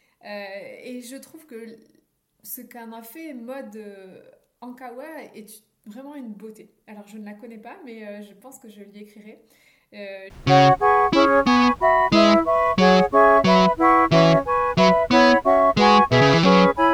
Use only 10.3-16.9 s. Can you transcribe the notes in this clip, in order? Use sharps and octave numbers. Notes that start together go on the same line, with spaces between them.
C#3 F#4 C#5 F#5
G#4 B4 F#5 C#6
C#4 E4 G#4 C#5
B3 B4 G#5 C#6
F#4 E5 B5
G#3 E4 B4 E5
B4 E5 C#6
F#3 G#4 C#5 F#5
C#4 G#4 E5 C#6
F#3 B4 E5 B5
E4 B4 F#5 C#6
E3 C#4 F#4 B4 E5
B4 G#5 C#6
F#3 B4 E5 B5
B3 E4 C#5 F#5 B5
C#4 F#4 E5 C#6
G#3 F#4 B4 G#5 C#6
B2 G#4 B4 E5
C#3
E3
F#3 C#4 G#4 B4
E4 C#5 G#5 B5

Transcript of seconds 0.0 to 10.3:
et je trouve que ce qu'en a fait mode Ankawa est vraiment une beauté. Alors je ne la connais pas, mais euh, je pense que je l'y écrirai. Euh,